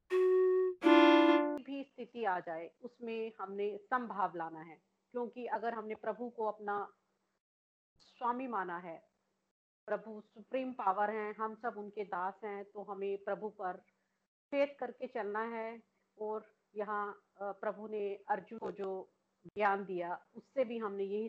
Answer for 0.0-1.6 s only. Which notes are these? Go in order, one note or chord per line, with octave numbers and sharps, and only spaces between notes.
F#4
D4 E4 F4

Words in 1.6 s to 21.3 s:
भी स्थिति आ जाए, उसमें हमने संभाव लाना है। क्योंकि अगर हमने प्रभु को अपना स्वामी माना है, प्रभु सुप्रीम पावर हैं, हम सब उनके दास हैं तो हमें प्रभु पर फेथ करके चलना है और यहाँ प्रभु ने अर्जुन को जो ज्ञान दिया, उससे भी हमने यही